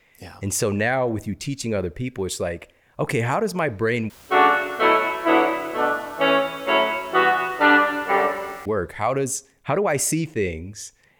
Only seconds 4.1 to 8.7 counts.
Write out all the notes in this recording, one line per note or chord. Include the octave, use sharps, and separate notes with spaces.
C#3 F#3 A3 D4 F#4
B2 F#3 A3 E4
D3 F#3 B3 E4
B2 A3 D4
E3 A3 C#4
A2 F#3 C#4 E4
E3 G3 B3 F#4
D3 G3 D4
F#2 D3 G3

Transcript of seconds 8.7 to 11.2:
work? How does how do I see things